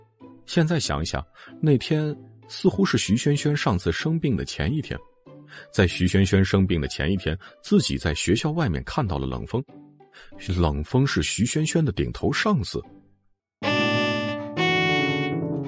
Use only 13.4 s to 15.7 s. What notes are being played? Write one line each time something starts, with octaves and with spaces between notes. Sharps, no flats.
G#2 D4
B2
A2
B2
E3 F#4
D3
E3
D3
C#3
D3
E3
D3
C#3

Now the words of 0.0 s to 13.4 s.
现在想一想，那天似乎是徐萱萱上次生病的前一天。在徐萱萱生病的前一天，自己在学校外面看到了冷风。冷风是徐萱萱的顶头上司。